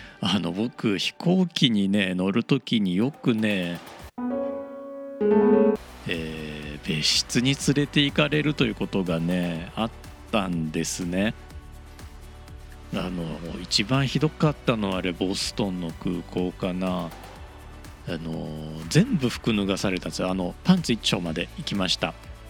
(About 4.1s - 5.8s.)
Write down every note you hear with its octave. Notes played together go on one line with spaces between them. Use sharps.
B3
C#4
G#3
A3
B3
C#4